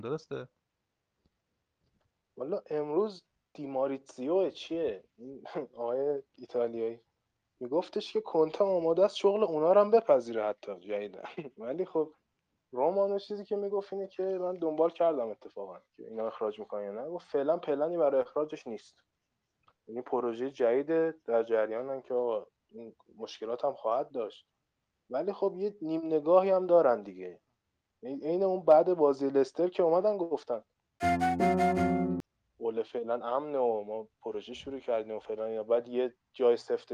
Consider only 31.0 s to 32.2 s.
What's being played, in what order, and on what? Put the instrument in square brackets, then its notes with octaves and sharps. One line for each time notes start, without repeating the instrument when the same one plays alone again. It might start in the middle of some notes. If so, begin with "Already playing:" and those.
[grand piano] F2 [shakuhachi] F5
[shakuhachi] F#5
[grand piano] F#3 [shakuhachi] F5
[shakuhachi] F5
[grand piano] F2 [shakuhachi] F5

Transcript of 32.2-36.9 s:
اوله فعلا امن و ما پروژه شروع کردیم و فعلا یا بعد یه جای سفت